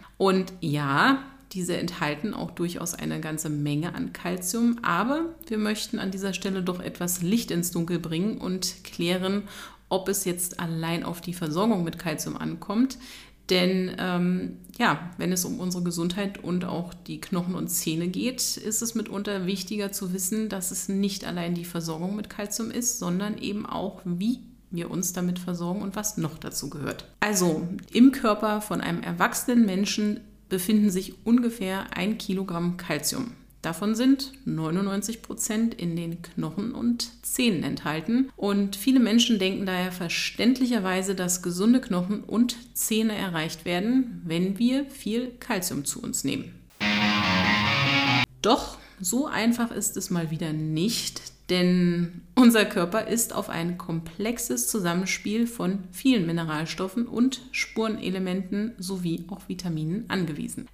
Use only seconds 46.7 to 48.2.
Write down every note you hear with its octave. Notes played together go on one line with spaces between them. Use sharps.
G#2
G#2
F#2
G#2
C#3
C#3
B2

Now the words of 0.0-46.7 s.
Und ja, diese enthalten auch durchaus eine ganze Menge an Calcium, aber wir möchten an dieser Stelle doch etwas Licht ins Dunkel bringen und klären, ob es jetzt allein auf die Versorgung mit Kalzium ankommt. Denn ähm, ja, wenn es um unsere Gesundheit und auch die Knochen und Zähne geht, ist es mitunter wichtiger zu wissen, dass es nicht allein die Versorgung mit Kalzium ist, sondern eben auch, wie wir uns damit versorgen und was noch dazu gehört. Also im Körper von einem erwachsenen Menschen befinden sich ungefähr ein Kilogramm Kalzium. Davon sind 99 Prozent in den Knochen und Zähnen enthalten. Und viele Menschen denken daher verständlicherweise, dass gesunde Knochen und Zähne erreicht werden, wenn wir viel Kalzium zu uns nehmen.